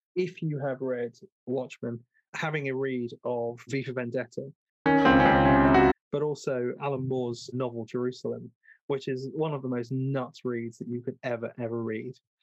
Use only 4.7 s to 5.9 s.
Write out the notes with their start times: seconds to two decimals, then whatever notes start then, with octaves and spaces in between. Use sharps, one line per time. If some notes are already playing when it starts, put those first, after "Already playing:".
4.86 D#3 C#4
5.05 C#2 C4
5.20 C#4
5.25 C#2 C4
5.45 C3 C#4
5.65 C3
5.74 F#4